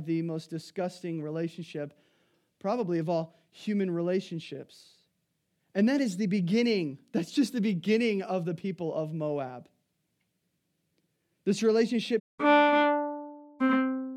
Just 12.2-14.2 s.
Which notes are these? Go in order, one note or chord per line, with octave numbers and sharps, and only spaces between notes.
D4
C4